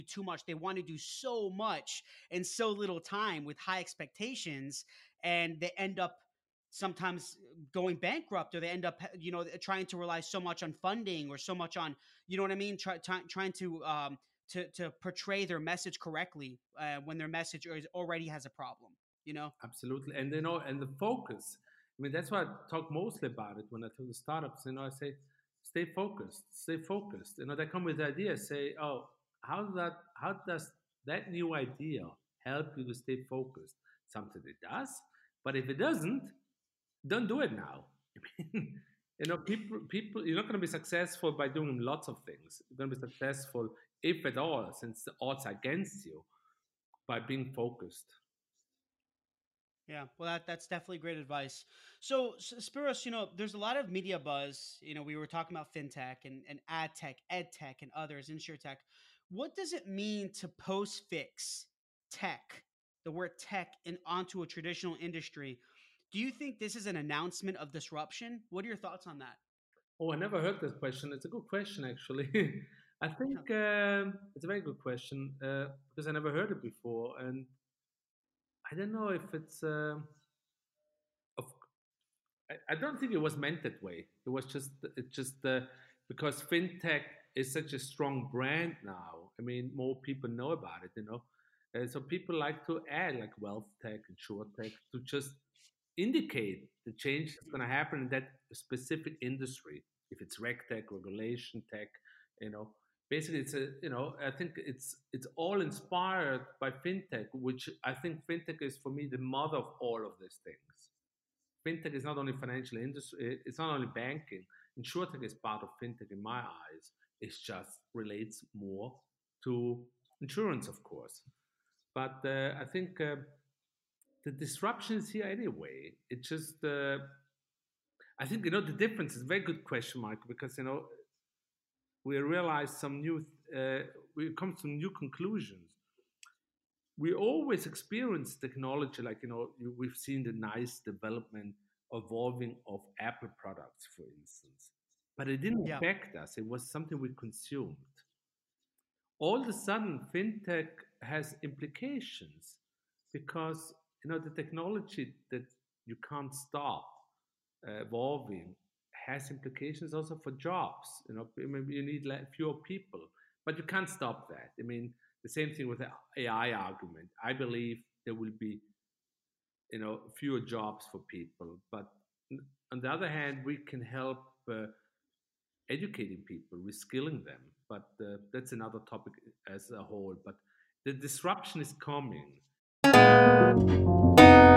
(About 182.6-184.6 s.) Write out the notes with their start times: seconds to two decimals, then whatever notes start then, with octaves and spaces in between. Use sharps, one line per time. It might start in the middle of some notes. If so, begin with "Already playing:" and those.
182.84 C#4
182.93 A#2 G#3 B3
183.09 A#2
183.25 A#3
183.40 F#3
183.56 F#1
183.72 F#1
183.86 F3
184.02 F2
184.18 F1 B3 D#4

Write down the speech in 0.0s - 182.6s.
too much. They want to do so much in so little time with high expectations, and they end up sometimes going bankrupt or they end up you know trying to rely so much on funding or so much on you know what i mean try, try, trying to um to to portray their message correctly uh, when their message is, already has a problem you know? Absolutely. And you know and the focus i mean that's why i talk mostly about it when i talk to startups you know i say stay focused stay focused. You know they come with ideas say oh how does that how does that new idea help you to stay focused? Something it does but if it doesn't don't do it now. You know people people you're not going to be successful by doing lots of things. You're going to be successful if at all since the odds are against you by being focused yeah, well, that, that's definitely great advice. So, Spiros, you know, there's a lot of media buzz. You know, we were talking about fintech and, and ad tech, ed tech, and others, insure tech. What does it mean to post fix tech, the word tech, and onto a traditional industry? Do you think this is an announcement of disruption? What are your thoughts on that? Oh, I never heard this question. It's a good question, actually. I think um, it's a very good question uh, because I never heard it before. And I don't know if it's. Uh, of, I, I, don't think it was meant that way. It was just it just uh, because fintech is such a strong brand now. I mean, more people know about it. You know, and so people like to add like wealth tech and short tech to just indicate the change that's going to happen in that specific industry. If it's reg tech, regulation tech, you know, basically it's a you know i think it's it's all inspired by fintech which i think fintech is for me the mother of all of these things. Fintech is not only financial industry it's not only banking. Insurtech is part of fintech in my eyes. It just relates more to insurance of course. But uh, i think uh, the disruption is here anyway. It just uh, i think you know the difference is a very good question michael because you know we realize some new, uh, we come to new conclusions. We always experience technology, like, you know, we've seen the nice development, evolving of Apple products, for instance. But it didn't yeah. affect us, it was something we consumed. All of a sudden, fintech has implications because, you know, the technology that you can't stop uh, evolving has implications also for jobs. You know, maybe you need fewer people, but you can't stop that. I mean, the same thing with the AI argument. I believe there will be you know, fewer jobs for people. But on the other hand, we can help uh, educating people, reskilling them. But uh, that's another topic as a whole. But the disruption is coming,